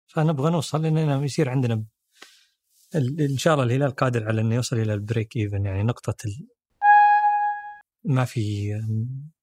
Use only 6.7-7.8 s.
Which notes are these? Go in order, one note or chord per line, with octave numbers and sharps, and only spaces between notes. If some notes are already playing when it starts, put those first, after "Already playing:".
G#5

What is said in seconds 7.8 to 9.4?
ما في